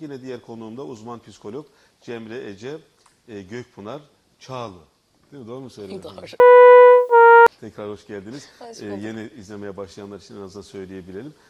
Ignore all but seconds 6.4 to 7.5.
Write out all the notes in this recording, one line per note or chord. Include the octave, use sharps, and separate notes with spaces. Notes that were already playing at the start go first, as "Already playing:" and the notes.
Already playing: B4
A#4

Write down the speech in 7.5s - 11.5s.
Tekrar hoş geldiniz. Hoş Ee, yeni izlemeye başlayanlar için en azından söyleyebilelim.